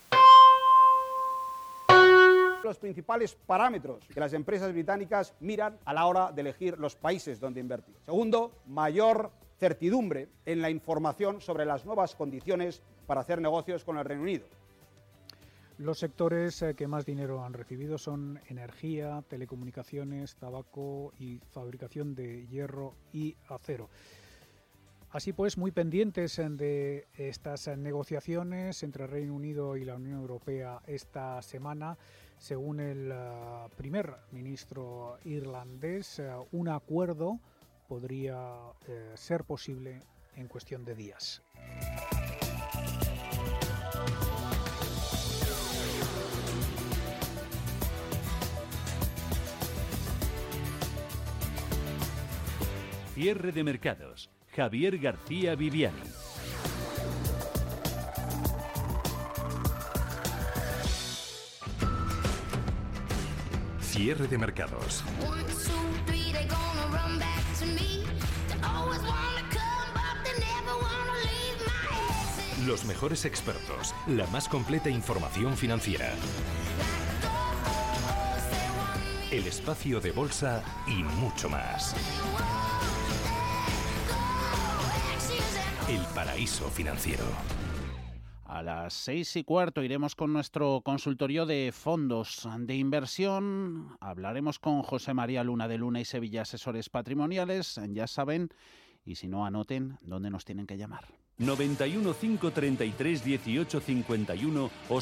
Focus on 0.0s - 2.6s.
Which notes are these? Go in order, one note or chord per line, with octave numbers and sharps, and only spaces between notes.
C5
F#4